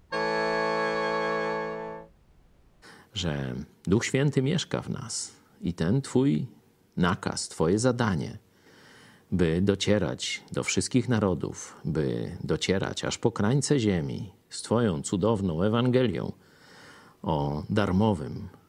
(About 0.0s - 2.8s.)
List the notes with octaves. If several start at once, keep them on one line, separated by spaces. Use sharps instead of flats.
E3 A3 C#5 A5